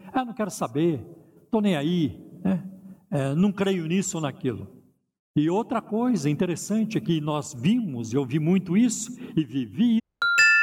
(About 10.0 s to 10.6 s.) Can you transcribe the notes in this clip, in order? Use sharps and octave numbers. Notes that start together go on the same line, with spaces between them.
F6
A6 E7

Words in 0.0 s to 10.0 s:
Ah, não quero saber, estou nem aí, né? é, não creio nisso ou naquilo. E outra coisa interessante é que nós vimos, e eu vi muito isso, e vivi